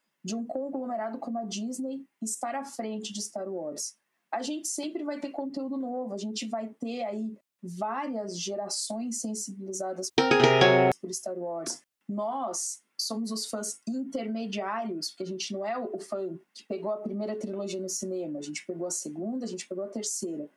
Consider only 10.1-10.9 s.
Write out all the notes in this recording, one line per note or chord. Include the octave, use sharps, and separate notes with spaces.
C4 A#4
G#4
C3 A#4
F#3 C#5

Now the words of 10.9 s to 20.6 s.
por Star Wars. nós somos os fãs intermediários, porque a gente não é o fã que pegou a primeira trilogia no cinema, a gente pegou a segunda, a gente pegou a terceira.